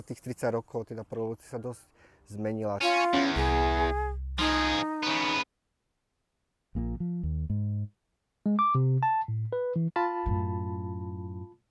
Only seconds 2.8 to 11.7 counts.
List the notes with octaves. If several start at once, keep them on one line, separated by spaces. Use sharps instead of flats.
C#4 F4
E2 C#4
C2 G#4
F3 D#4 G#4
C#3 B3
A#1 A#2 D3 A#3
F3
D#2
G#2
G#3
D6
C3
A5
A2
B4
E3
F4 A5 B5
F#2 A2